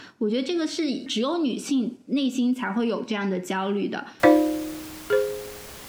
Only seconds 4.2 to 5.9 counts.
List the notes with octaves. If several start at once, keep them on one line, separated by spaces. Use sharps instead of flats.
D#4 F4 C5 D5 F5
G#4 C5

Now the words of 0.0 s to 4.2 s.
我觉得这个是只有女性内心才会有这样的焦虑的。